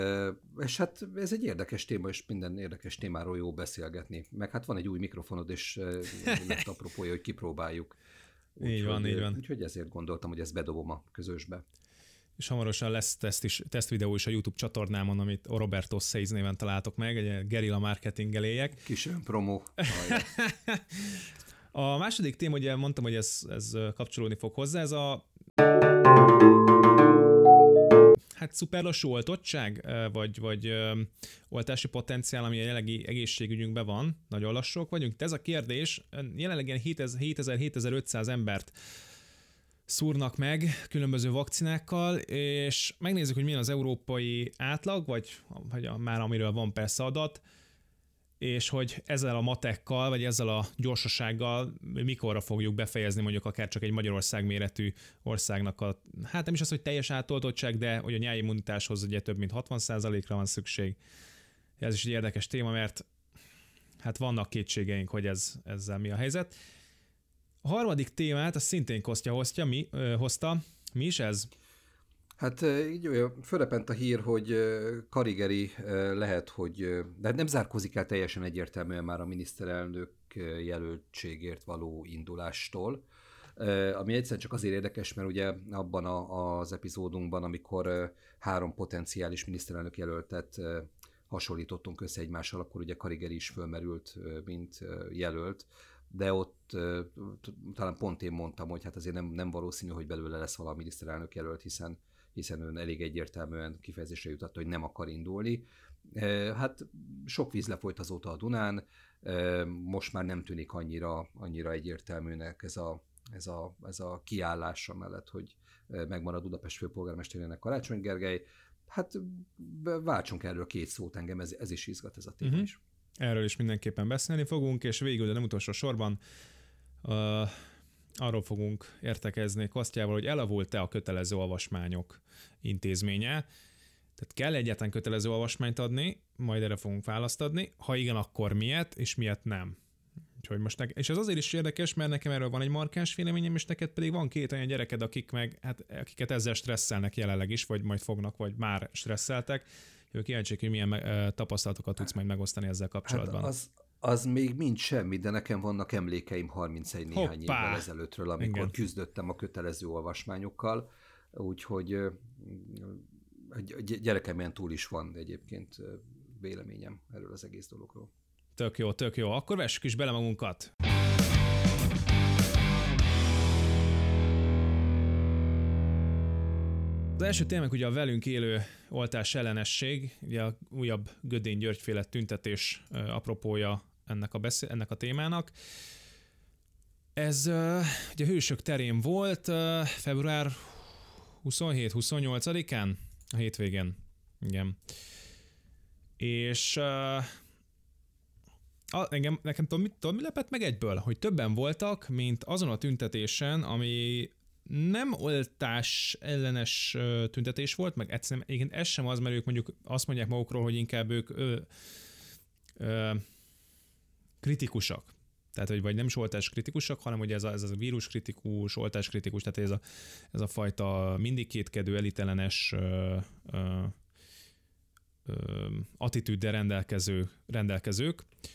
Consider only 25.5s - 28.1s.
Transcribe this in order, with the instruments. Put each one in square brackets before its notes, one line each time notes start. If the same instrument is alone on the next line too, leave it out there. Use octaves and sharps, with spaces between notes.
[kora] D3 [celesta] D#5
[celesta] F#4
[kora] D3
[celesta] F#4
[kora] C3 [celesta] C6
[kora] A#2 [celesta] C6
[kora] A#2
[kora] A2 [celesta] G4
[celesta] C6
[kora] A#2 [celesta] C6
[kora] A#2 [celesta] C6
[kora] D3 [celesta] D#4
[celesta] A4
A4
F#5
A4
D#5
[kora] A#2 [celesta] A4